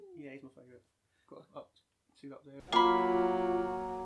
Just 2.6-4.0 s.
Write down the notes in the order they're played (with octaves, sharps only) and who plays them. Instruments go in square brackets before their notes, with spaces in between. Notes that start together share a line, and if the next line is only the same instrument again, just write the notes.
[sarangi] F#3 [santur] A#3 [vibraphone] F4 [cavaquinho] F5 B5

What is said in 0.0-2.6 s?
yeah, he's my favourite. Got up two up there